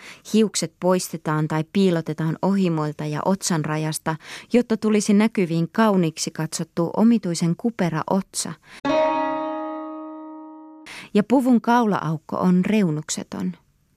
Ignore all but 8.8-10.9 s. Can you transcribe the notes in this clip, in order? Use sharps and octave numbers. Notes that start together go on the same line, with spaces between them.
C#4 D#4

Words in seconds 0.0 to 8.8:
Hiukset poistetaan tai piilotetaan ohimoilta ja otsanrajasta, jotta tulisi näkyviin kauniiksi katsottu omituisen kupera otsa,